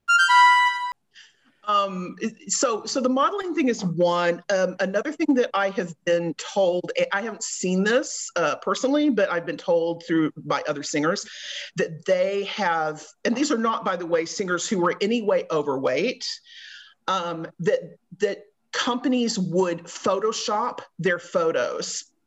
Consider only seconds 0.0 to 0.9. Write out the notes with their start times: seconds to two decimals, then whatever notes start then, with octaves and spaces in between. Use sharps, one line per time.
0.09 F6
0.19 G6
0.29 B5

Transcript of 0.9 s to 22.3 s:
um, so so the modeling thing is one. Um, another thing that I have been told, I haven't seen this uh, personally, but I've been told through by other singers that they have, and these are not, by the way, singers who were anyway overweight. Um, that that companies would Photoshop their photos.